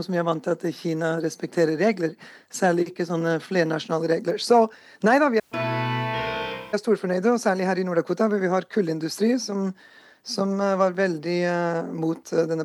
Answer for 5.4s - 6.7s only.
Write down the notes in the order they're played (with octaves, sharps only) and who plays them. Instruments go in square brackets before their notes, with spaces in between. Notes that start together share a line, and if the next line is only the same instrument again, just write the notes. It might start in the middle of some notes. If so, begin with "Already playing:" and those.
[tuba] B2 [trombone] A3 [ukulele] E4 [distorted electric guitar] B4
[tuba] C2 [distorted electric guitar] A#4 C5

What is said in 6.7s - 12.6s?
er storfornøyde, og særlig her i Nord-Dakota, hvor vi har kullindustri som, som eh, var veldig uh, mot uh, denne